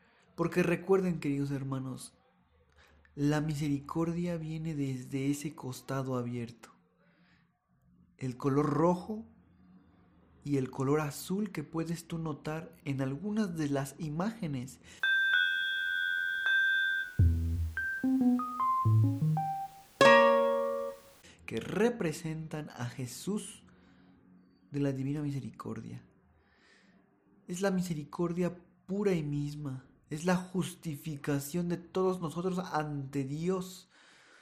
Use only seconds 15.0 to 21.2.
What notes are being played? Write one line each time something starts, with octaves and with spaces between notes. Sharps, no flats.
G6
F#6
G6
E2
G6
C4
B3
D#6
C6
A2
C#4
D#3
G5
A#3 C#5